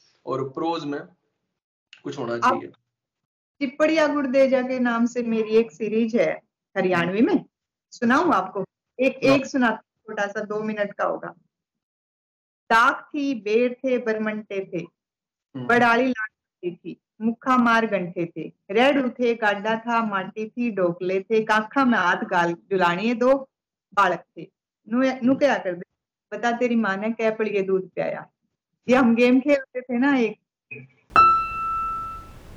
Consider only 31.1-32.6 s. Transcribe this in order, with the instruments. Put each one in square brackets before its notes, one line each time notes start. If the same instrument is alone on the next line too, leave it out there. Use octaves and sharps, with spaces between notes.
[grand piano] E6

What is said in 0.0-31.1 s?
और प्रोज में कुछ होना चाहिए। टिप्पड़िया गुड़देजा के नाम से मेरी एक सीरीज़ है हरियाणवी में। सुनाऊ आपको? एक हाँ। एक सुना छोटा सा दो मिनट का होगा। दाग थी बेर थे बरमंटे थे। हम्म। बड़ाली लाट थी। मुखा मार गंठे थे। रेड उठे गाडा था माटी थी डोकले थे काखा में हाथ गाल जुलानिए दो बालक थे। नु, क्या कर दे बता तेरी माँ ने क्या पड़िए दूध पियाया। ये हम गेम खेलते थे ना एक